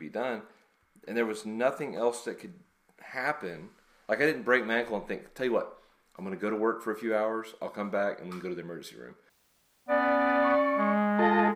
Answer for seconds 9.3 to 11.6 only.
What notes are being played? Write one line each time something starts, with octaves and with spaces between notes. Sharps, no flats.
B3 C#4 D5
C#6
G#3
F4 A4 D#5 A5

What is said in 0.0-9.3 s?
be done, and there was nothing else that could happen. Like I didn't break my ankle and think, tell you what, I'm going to go to work for a few hours. I'll come back and we can go to the emergency room.